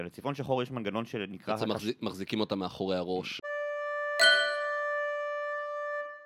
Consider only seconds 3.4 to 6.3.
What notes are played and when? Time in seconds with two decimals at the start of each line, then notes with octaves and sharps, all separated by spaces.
3.43 D5
4.20 E5 F#6 G7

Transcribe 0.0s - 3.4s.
לצפון שחור יש מנגנון שנקרא... בעצם הקש- מחזיק- מחזיקים אותם מאחורי הראש,